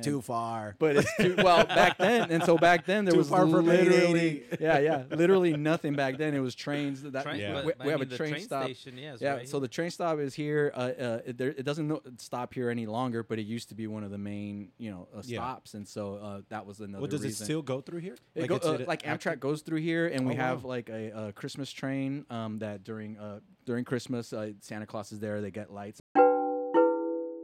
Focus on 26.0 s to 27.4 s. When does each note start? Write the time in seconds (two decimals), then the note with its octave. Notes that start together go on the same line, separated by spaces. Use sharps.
26.15 D4 F#4 B4 G5
26.74 E4 G#4 B4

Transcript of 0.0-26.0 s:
too far. But it's too well back then, and so back then there Too was far literally, yeah, yeah, literally nothing back then. It was trains. That Train, Yeah. we, we have mean, a train, train stop. station. Yeah, Yeah, right so the train stop is here. Uh, uh, it, there, it doesn't stop here any longer, but it used to be one of the main, you know, uh, Yeah. stops, and so uh, that was another. well, does it still go through here? It go, uh, at- like after- Amtrak goes through here, and we Oh, have like a, a Christmas train um, that during uh, during Christmas, uh, Santa Claus is there. They get lights,